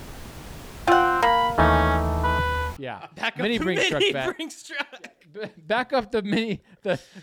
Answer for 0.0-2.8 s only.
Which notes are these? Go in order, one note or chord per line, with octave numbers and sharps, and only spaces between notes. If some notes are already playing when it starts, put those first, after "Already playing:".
C4 F4 F#5 G5
A#3 B5
D#2 E3 A3 C#4 D#4 A5
B4